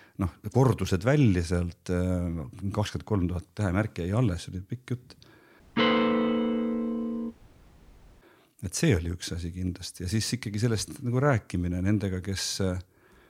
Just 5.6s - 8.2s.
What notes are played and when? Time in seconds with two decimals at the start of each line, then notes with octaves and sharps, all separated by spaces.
5.77 A#3 D#4 A4 B4 C5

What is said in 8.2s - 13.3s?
et see oli üks asi kindlasti ja siis ikkagi sellest nagu rääkimine nendega, kes äh,